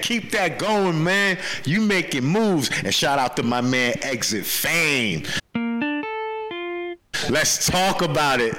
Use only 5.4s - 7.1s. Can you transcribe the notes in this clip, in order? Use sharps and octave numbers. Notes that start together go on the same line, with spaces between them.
A#3
D4
A4
F4